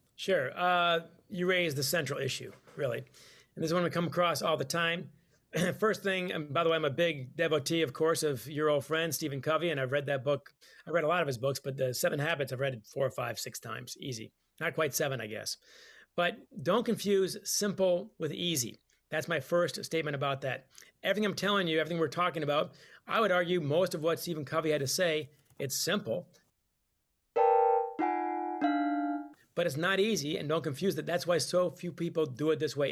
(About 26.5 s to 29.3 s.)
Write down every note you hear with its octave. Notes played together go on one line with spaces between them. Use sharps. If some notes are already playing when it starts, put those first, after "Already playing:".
A#4 B4 D5 G5 A5
D#4 F4 F#5 G#5
D4 D#4 F5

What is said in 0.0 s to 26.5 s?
Sure. Uh, you raise the central issue, really. And this is one we come across all the time. First thing, and by the way, I'm a big devotee, of course, of your old friend, Stephen Covey, and I've read that book. I read a lot of his books, but the Seven Habits, I've read four or five, six times, easy. Not quite seven, I guess. But don't confuse simple with easy. That's my first statement about that. Everything I'm telling you, everything we're talking about, I would argue most of what Stephen Covey had to say, it's simple,